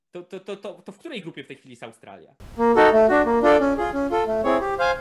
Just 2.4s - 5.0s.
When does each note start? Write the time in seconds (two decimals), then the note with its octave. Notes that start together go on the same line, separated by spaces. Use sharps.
2.58 A#3
2.76 D#4 F#4 A4
2.93 A3
3.09 D4 F#4
3.26 A#3
3.42 D4 F4 A4 D5
3.60 C#4
3.77 F4 G#4
3.93 C#4
4.10 F4 A4
4.27 A3
4.44 C4 E4 G#4 C#5
4.61 G4
4.78 C5 F5 G#5